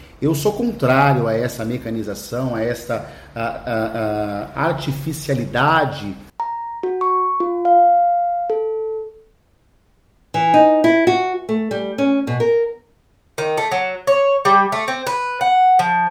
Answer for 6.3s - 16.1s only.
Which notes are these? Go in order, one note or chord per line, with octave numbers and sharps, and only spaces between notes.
A#5
F#4
C#6
F4
F5
A4
E3
D#4
E4
F#4
A3
G3
C#4
B2
A#4
D#3
A3
F#3
C#5
G3
A3
C4
B4
F#5
F3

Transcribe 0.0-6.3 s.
Eu sou contrário a essa mecanização, a esta a, a, a artificialidade